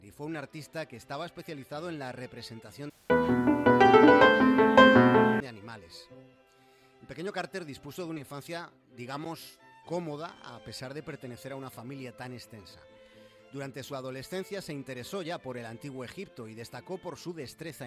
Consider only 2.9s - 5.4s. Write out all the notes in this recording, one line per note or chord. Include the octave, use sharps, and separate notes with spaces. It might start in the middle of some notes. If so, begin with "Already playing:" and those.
E2 B4
B2
D4
B2 B4
B2 G4
A4
D4 B4
A3 C5
C4
A3
C4 C5
B2
A3